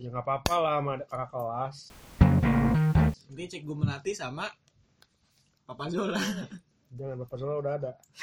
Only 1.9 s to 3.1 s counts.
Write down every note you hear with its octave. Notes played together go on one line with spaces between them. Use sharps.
F2 C#3 F#3 A#3
A1 C#3 A#3
D#3
D#2 D#3 A3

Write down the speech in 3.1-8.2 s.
Nanti cek gue melati sama Papa Zola. Jangan Papa Zola udah ada.